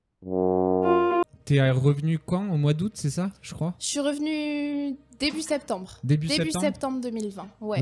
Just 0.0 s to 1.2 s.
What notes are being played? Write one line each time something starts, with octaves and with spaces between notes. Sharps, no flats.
F#2
F4